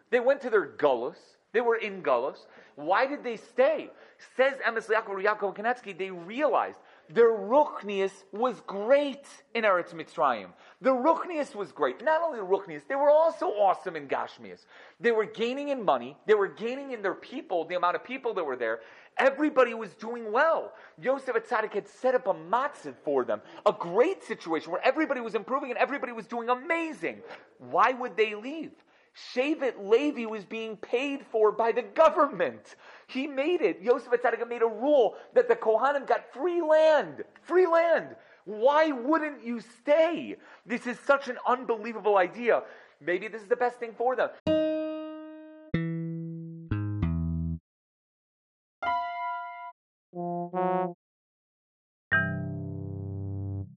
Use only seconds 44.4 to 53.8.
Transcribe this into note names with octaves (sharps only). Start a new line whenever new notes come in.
D#4
E3
G#2
E2
F5 B5
F3
F3 F#3
G2 C3 E3 G3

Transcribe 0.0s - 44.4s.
They went to their gullus. They were in gullus. Why did they stay? Says Emes Yaakov Yaakov Kamenetsky, they realized their ruchnius was great in Eretz Mitzrayim. The ruchnius was great. Not only the ruchnius, they were also awesome in Gashmias. They were gaining in money. They were gaining in their people, the amount of people that were there. Everybody was doing well. Yosef Atzadik had set up a matziv for them, a great situation where everybody was improving and everybody was doing amazing. Why would they leave? Shevet Levi was being paid for by the government. He made it. Yosef Atzadik made a rule that the Kohanim got free land. Free land. Why wouldn't you stay? This is such an unbelievable idea. Maybe this is the best thing for them.